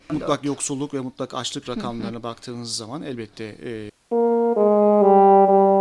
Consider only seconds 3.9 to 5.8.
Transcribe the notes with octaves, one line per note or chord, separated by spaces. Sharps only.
A#3
G#3
G3
G3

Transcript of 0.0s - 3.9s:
Mutlak yoksulluk ve mutlak açlık rakamlarına baktığınız zaman elbette e,